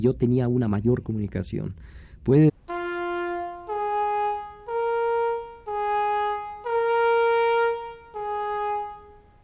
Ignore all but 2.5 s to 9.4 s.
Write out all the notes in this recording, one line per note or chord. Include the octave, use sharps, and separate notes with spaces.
F4
G#4
A#4
G#4
A#4
G#4